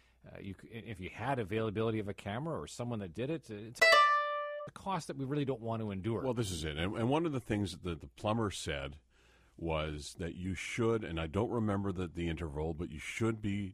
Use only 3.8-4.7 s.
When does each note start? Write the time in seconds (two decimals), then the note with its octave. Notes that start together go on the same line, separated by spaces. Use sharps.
3.82 E5
3.92 D5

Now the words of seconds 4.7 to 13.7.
a cost that we really don't want to endure. Well, this is it, and, and one of the things that the, plumber said was that you should, and I don't remember the, the interval, but you should be